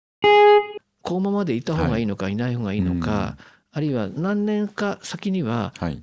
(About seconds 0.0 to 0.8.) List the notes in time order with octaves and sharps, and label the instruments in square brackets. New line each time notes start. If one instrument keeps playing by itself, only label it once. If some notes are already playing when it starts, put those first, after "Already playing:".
[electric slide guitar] G#4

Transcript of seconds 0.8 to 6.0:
このままでいた方がいいのか、い、ない方がいいのか、あるいは何年か先にははい。